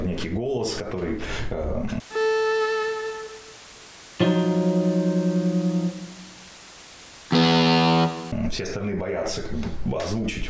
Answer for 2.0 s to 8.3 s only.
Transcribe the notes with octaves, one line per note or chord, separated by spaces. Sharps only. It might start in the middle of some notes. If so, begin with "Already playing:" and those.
A4
F3 F#3 D#4
E2 B3